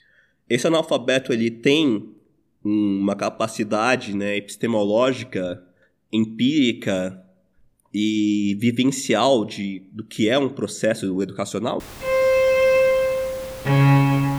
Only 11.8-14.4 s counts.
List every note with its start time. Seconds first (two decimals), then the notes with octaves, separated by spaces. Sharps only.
12.03 C5
13.65 C#3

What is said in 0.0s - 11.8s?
Esse analfabeto ele tem uma capacidade né, epistemológica, empírica e vivencial de, do que é um processo educacional?